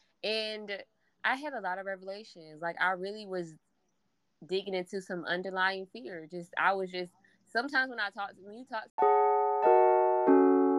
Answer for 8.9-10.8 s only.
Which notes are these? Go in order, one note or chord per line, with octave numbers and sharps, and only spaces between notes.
G#4 C#5 F#5 A5
F#4 A#4 D#5 F#5 A5
C#4 F#4 A4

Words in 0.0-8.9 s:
And I had a lot of revelations. Like I really was digging into some underlying fear. Just I was just sometimes when I talk to, when you talk